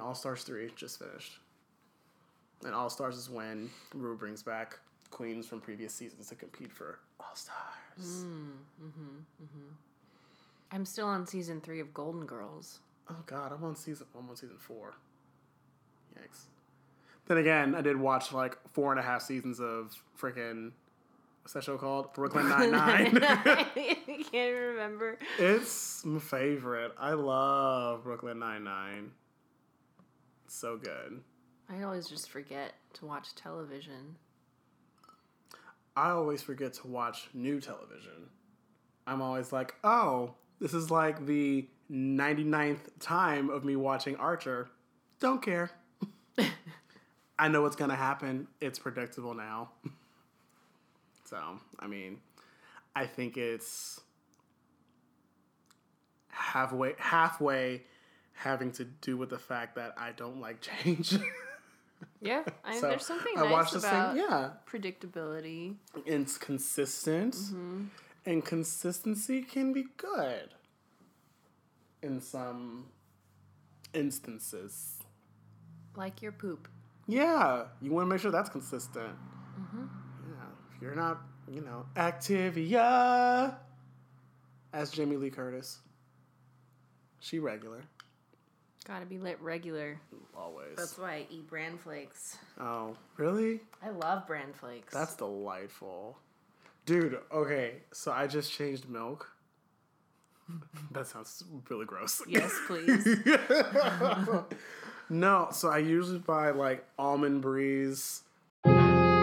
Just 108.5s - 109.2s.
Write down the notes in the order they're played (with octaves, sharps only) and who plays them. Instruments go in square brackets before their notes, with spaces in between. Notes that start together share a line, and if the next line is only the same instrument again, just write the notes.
[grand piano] F2 C3 G3 [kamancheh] G#4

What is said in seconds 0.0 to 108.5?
All Stars 3 just finished. And All Stars is when Rue brings back queens from previous seasons to compete for All Stars. Mm, mm-hmm, mm-hmm. I'm still on season three of Golden Girls. Oh god, I'm on season I'm on season 4. Yikes. Then again, I did watch like four and a half seasons of freaking what's that show called? Brooklyn Nine Nine. I can't remember. it's my favorite. I love Brooklyn Nine Nine. So good. I always just forget to watch television. I always forget to watch new television. I'm always like, oh, this is like the 99th time of me watching Archer. Don't care. I know what's going to happen. It's predictable now. so, I mean, I think it's halfway halfway having to do with the fact that I don't like change. Yeah, I, So, there's something I nice watched the same- about yeah. predictability. it's consistent mm-hmm. and consistency can be good in some instances Like your poop. yeah you want to make sure that's consistent mm-hmm. yeah if you're not you know activia as jamie lee curtis she regular Gotta be lit regular. always That's why I eat bran flakes. oh really I love bran flakes. That's delightful. Dude, okay, so I just changed milk. that sounds really gross. yes, please. No, so I usually buy like almond breeze,